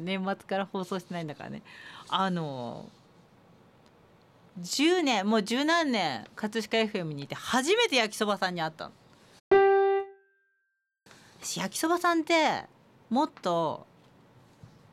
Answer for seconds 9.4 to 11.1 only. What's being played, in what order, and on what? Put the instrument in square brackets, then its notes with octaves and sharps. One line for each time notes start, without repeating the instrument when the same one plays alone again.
[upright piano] G4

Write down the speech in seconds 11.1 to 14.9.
焼きそばさんってもっと